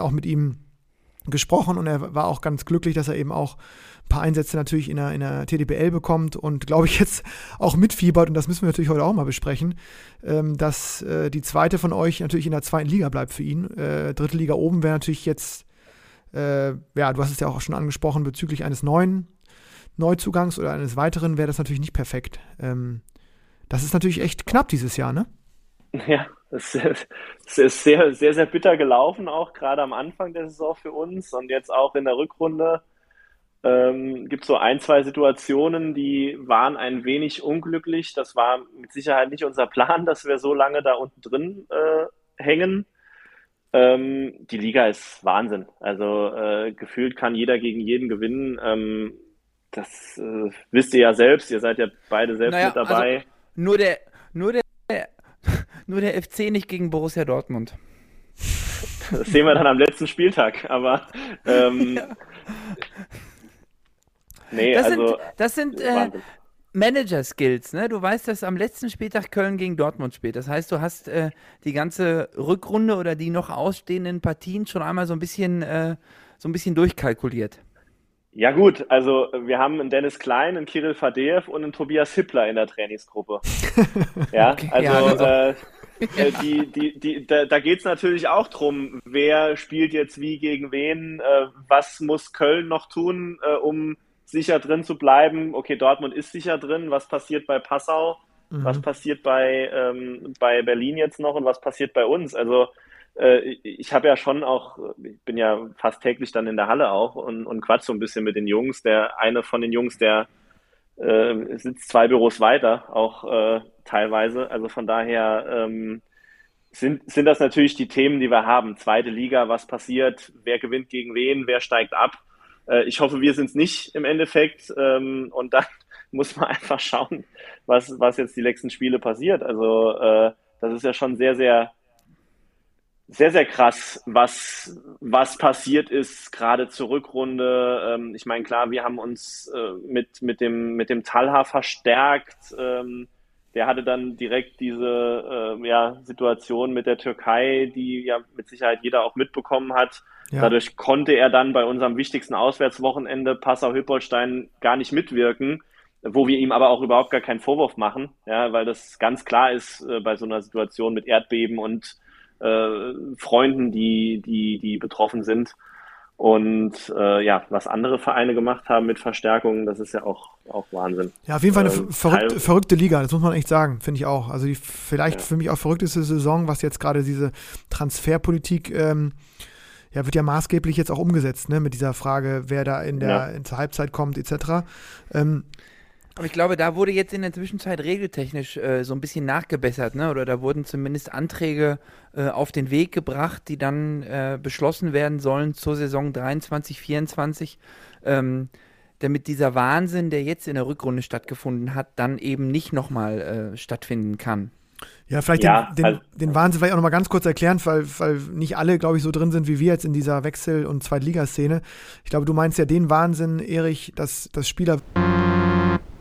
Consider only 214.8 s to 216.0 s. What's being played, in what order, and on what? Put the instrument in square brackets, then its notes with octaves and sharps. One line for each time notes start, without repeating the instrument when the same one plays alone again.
[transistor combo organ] F#2 F3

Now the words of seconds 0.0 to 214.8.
auch mit ihm gesprochen und er war auch ganz glücklich, dass er eben auch ein paar Einsätze natürlich in der, in der TDBL bekommt und glaube ich jetzt auch mitfiebert und das müssen wir natürlich heute auch mal besprechen, ähm, dass äh, die zweite von euch natürlich in der zweiten Liga bleibt für ihn. Äh, dritte Liga oben wäre natürlich jetzt, äh, ja, du hast es ja auch schon angesprochen, bezüglich eines neuen Neuzugangs oder eines weiteren wäre das natürlich nicht perfekt. Ähm, das ist natürlich echt knapp dieses Jahr, ne? Ja, es ist sehr, sehr, sehr bitter gelaufen, auch gerade am Anfang der Saison für uns und jetzt auch in der Rückrunde. Ähm, gibt so ein, zwei Situationen, die waren ein wenig unglücklich. Das war mit Sicherheit nicht unser Plan, dass wir so lange da unten drin äh, hängen. Ähm, die Liga ist Wahnsinn. Also äh, gefühlt kann jeder gegen jeden gewinnen. Ähm, das äh, wisst ihr ja selbst. Ihr seid ja beide selbst naja, mit dabei. Also nur der, nur der nur der FC nicht gegen Borussia Dortmund. Das sehen wir dann am letzten Spieltag, aber ähm, ja. nee, das also sind, das sind äh, Manager-Skills, ne? Du weißt, dass am letzten Spieltag Köln gegen Dortmund spielt. Das heißt, du hast äh, die ganze Rückrunde oder die noch ausstehenden Partien schon einmal so ein bisschen, äh, so ein bisschen durchkalkuliert. Ja gut, also wir haben einen Dennis Klein, einen Kirill Fadeev und einen Tobias Hippler in der Trainingsgruppe. ja, okay, also, ja, also äh, äh, die, die, die, da, da geht es natürlich auch drum, wer spielt jetzt wie gegen wen, äh, was muss Köln noch tun, äh, um sicher drin zu bleiben. Okay, Dortmund ist sicher drin, was passiert bei Passau, mhm. was passiert bei, ähm, bei Berlin jetzt noch und was passiert bei uns. Also äh, ich habe ja schon auch, ich bin ja fast täglich dann in der Halle auch und, und quatsch so ein bisschen mit den Jungs. Der eine von den Jungs, der äh, sitzt zwei Büros weiter, auch äh, teilweise. Also von daher ähm, sind, sind das natürlich die Themen, die wir haben. Zweite Liga, was passiert, wer gewinnt gegen wen, wer steigt ab. Äh, ich hoffe, wir sind es nicht im Endeffekt. Ähm, und dann muss man einfach schauen, was, was jetzt die nächsten Spiele passiert. Also äh, das ist ja schon sehr, sehr sehr, sehr krass, was, was passiert ist, gerade zur Rückrunde. Ähm, ich meine, klar, wir haben uns äh, mit, mit, dem, mit dem Talha verstärkt. Ähm, der hatte dann direkt diese äh, ja, Situation mit der Türkei, die ja mit Sicherheit jeder auch mitbekommen hat. Ja. Dadurch konnte er dann bei unserem wichtigsten Auswärtswochenende Passau-Hüppolstein gar nicht mitwirken, wo wir ihm aber auch überhaupt gar keinen Vorwurf machen, ja, weil das ganz klar ist äh, bei so einer Situation mit Erdbeben und äh, Freunden, die, die, die betroffen sind. Und äh, ja, was andere Vereine gemacht haben mit Verstärkungen, das ist ja auch, auch Wahnsinn. Ja, auf jeden Fall eine ähm, verrückte, verrückte, Liga, das muss man echt sagen, finde ich auch. Also die vielleicht ja. für mich auch verrückteste Saison, was jetzt gerade diese Transferpolitik, ähm, ja, wird ja maßgeblich jetzt auch umgesetzt, ne, mit dieser Frage, wer da in der, ja. in zur Halbzeit kommt, etc. Ähm, aber ich glaube, da wurde jetzt in der Zwischenzeit regeltechnisch äh, so ein bisschen nachgebessert, ne? Oder da wurden zumindest Anträge äh, auf den Weg gebracht, die dann äh, beschlossen werden sollen zur Saison 23, 24. Ähm, damit dieser Wahnsinn, der jetzt in der Rückrunde stattgefunden hat, dann eben nicht nochmal äh, stattfinden kann. Ja, vielleicht ja, den, den, also, den Wahnsinn vielleicht auch nochmal ganz kurz erklären, weil, weil nicht alle, glaube ich, so drin sind wie wir jetzt in dieser Wechsel- und Zweitligaszene. Ich glaube, du meinst ja den Wahnsinn, Erich, dass, dass Spieler